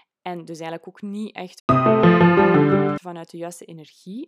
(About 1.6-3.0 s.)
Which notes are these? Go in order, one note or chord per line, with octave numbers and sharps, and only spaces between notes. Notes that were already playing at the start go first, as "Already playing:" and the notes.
C3 D#6
A3
F3
F3
G3
D3
G3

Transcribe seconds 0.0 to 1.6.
En dus eigenlijk ook niet echt